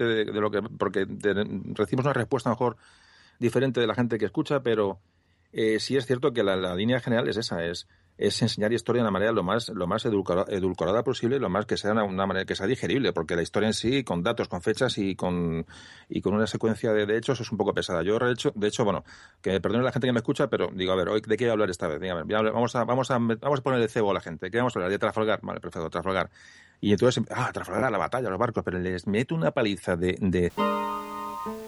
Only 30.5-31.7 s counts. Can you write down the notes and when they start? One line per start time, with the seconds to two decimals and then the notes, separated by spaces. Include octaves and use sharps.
30.57 G#3 D4 A#4 A#5 C6 D#6
31.46 A3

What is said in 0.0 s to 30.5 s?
de, lo que, porque recibimos una respuesta mejor diferente de la gente que escucha, pero sí es cierto que la, la, línea general es esa, es es enseñar historia de una manera lo más, lo más edulcorada, posible, lo más que sea una, una, manera que sea digerible, porque la historia en sí, con datos, con fechas y con, y con una secuencia de, de hechos, es un poco pesada. Yo, de hecho, de hecho, bueno, que me perdone la gente que me escucha, pero digo, a ver, hoy, ¿de qué voy a hablar esta vez? vamos a, vamos a, vamos a poner el cebo a la gente. ¿Qué vamos a hablar? De Trafalgar. Vale, perfecto, Trafalgar. Y entonces, ah, Trafalgar, la batalla, los barcos, pero les meto una paliza de, de